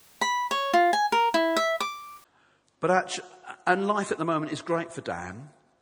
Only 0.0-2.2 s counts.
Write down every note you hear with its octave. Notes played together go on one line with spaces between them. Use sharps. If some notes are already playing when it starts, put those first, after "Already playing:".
B5
C#5
F4
G#5
A#4
E4
E5
D6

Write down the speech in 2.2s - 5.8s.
but actually, and life at the moment is great for Dan,